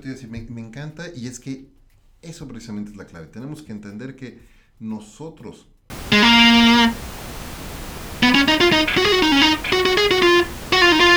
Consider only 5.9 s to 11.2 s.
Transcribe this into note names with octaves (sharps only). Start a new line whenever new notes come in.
G#3
A#3
B3
C#4
D#4
F4
D#4
F#4
G#4
F#4
D#4
C#4
D#4
F#4
F#4
G#4
F#4
F4
F#4
F4
D#4
F4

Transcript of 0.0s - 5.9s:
te iba a decir. Me, me encanta y es que eso precisamente es la clave. Tenemos que entender que nosotros